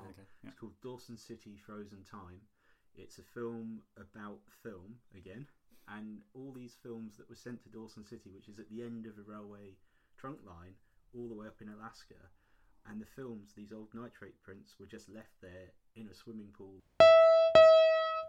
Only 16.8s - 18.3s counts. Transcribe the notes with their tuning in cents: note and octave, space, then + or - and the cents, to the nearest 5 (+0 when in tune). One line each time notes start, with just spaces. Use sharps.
E5 -15
E5 -45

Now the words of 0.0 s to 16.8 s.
Ah, okay. Yeah. It's called Dawson City Frozen Time. It's a film about film again, and all these films that were sent to Dawson City, which is at the end of a railway trunk line, all the way up in Alaska, and the films, these old nitrate prints, were just left there in a swimming pool